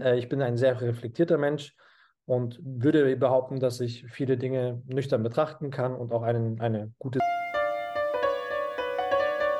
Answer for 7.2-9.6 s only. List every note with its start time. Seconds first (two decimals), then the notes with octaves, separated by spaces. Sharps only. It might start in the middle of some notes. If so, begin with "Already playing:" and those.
Already playing: F5
7.54 D5
7.95 D5
8.14 B4
8.23 C#5
8.50 D5
8.78 B4
8.98 F#5
9.11 C#5
9.19 D5
9.40 D5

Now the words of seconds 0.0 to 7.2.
Äh, ich bin ein sehr reflektierter Mensch und würde behaupten, dass ich viele Dinge nüchtern betrachten kann und auch einen, eine gute